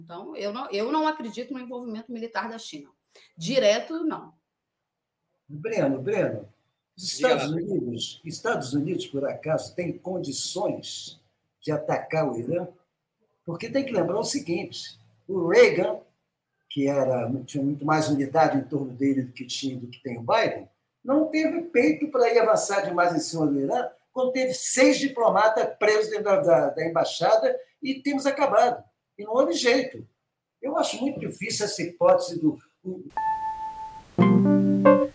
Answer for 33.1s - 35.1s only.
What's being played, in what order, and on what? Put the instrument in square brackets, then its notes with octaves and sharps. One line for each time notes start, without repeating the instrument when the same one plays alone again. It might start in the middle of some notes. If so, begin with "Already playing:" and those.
[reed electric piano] A5
[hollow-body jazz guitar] B2 G3 C6 [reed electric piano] F3 A#3
[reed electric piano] D4
D4 C5 C#5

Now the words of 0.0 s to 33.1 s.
Então, eu não, eu não acredito no envolvimento militar da China. Direto, não. Breno, Breno, os Estados Unidos, Estados Unidos, por acaso, têm condições de atacar o Irã? Porque tem que lembrar o seguinte: o Reagan, que era, tinha muito mais unidade em torno dele do que tinha do que tem o Biden, não teve peito para ir avançar demais em cima do Irã, quando teve seis diplomatas presos dentro da, da, da embaixada e temos acabado. E não houve jeito. Eu acho muito difícil essa hipótese do.